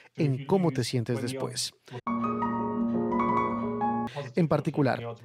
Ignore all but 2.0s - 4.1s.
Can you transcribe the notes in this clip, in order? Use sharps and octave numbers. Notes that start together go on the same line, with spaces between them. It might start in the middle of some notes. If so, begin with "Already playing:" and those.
A#2 C#6
G#3 D#6
A#2 A#5
G#3
A#2
F3 G#3
A#2 B5
C#6
F3 G#3 B5
C#6
A#2
G#3
A#2 G#5